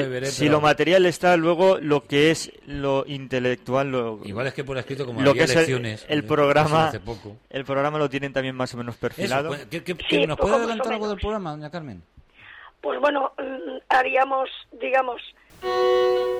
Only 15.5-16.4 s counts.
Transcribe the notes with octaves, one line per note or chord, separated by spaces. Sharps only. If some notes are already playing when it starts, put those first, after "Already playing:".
F#4 B4